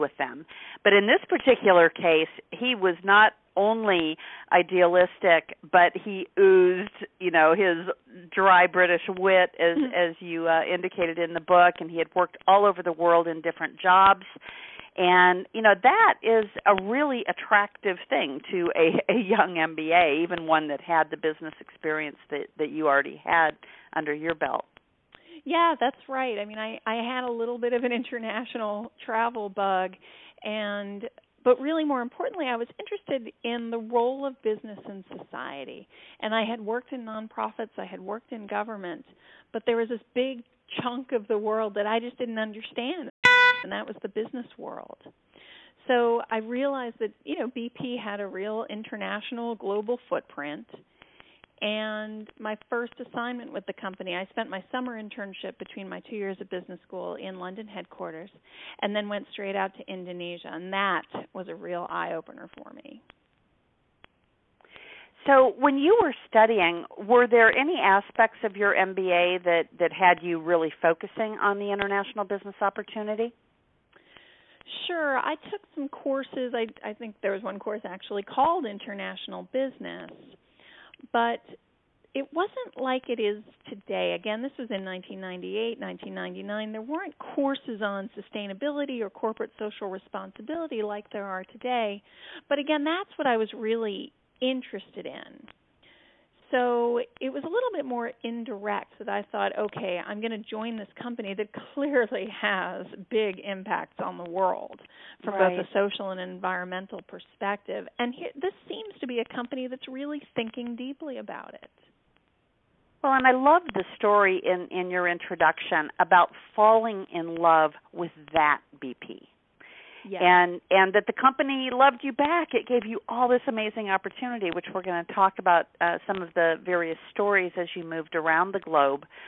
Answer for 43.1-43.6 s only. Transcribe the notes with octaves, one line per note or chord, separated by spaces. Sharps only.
B4